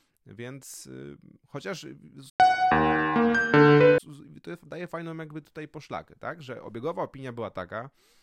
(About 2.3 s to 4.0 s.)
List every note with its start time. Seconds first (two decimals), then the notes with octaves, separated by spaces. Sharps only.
2.40 F#5
2.71 D#2
3.16 A#3
3.35 G6
3.54 D3
3.81 B4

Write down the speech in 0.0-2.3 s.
więc y, chociaż